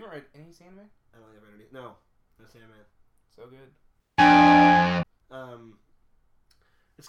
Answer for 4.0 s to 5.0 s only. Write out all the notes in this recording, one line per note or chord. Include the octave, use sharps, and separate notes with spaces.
F2 D4 G5 G#5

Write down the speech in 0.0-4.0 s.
haven't read any Sandman? I don't think I've read any. No, no Sandman. So good.